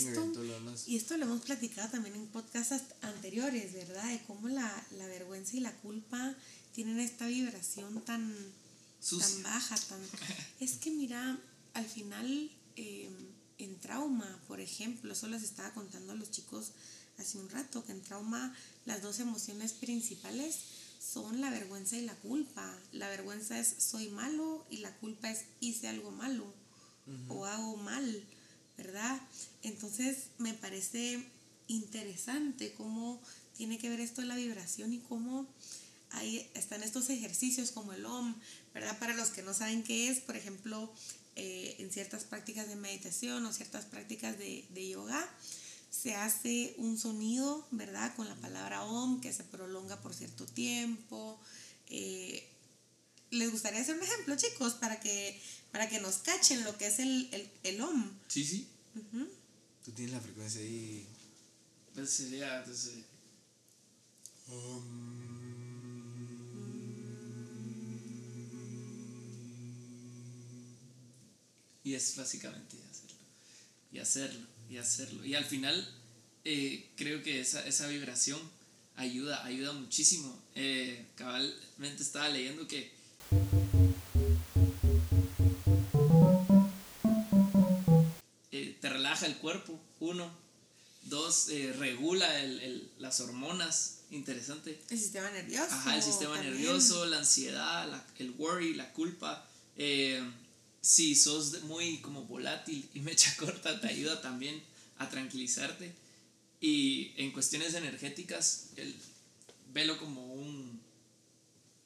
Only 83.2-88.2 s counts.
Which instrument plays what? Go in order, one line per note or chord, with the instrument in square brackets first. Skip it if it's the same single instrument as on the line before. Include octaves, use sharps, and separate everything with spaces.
[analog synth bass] G2
G2
F#2
E2
F#2
E2
F#2
F#2
G2
D3
E3
F#3
G3
A3
G3
G3
F#3
E3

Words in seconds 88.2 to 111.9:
eh, te relaja el cuerpo, uno. Dos, eh, regula el, el, las hormonas, interesante. El sistema nervioso. Ajá, el sistema también. nervioso, la ansiedad, la- el worry, la culpa. Si sos muy como volátil y mecha corta, te ayuda también a tranquilizarte. Y en cuestiones energéticas, el, velo como un